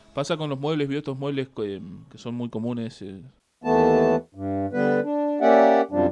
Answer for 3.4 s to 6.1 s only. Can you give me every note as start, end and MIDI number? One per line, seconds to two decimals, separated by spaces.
3.64 4.16 39
3.64 4.16 52
3.64 4.16 57
3.64 4.16 59
3.64 4.16 81
4.35 4.66 43
4.73 5.00 50
4.73 5.00 55
4.73 5.00 59
4.73 5.00 71
5.03 5.39 62
5.41 5.81 58
5.41 5.81 61
5.41 5.81 67
5.41 5.81 74
5.41 5.81 76
5.41 5.81 78
5.91 6.07 42
5.91 6.07 48
5.91 6.07 53
5.91 6.07 55
5.91 6.07 62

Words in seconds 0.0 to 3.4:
Pasa con los muebles, vio estos muebles que, que son muy comunes, eh,